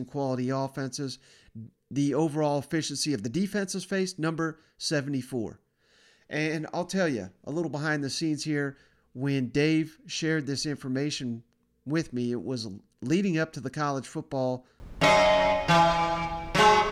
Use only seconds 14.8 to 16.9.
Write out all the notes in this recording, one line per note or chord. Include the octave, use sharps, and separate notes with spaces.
F#2 D#5
E3
F#3 G#3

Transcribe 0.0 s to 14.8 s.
quality offenses. The overall efficiency of the defenses faced, number 74. And I'll tell you a little behind the scenes here. When Dave shared this information with me, it was leading up to the college football